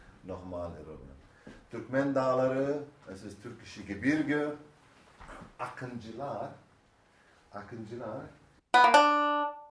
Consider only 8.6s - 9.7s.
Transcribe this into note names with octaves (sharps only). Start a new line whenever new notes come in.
B3
A#3
D4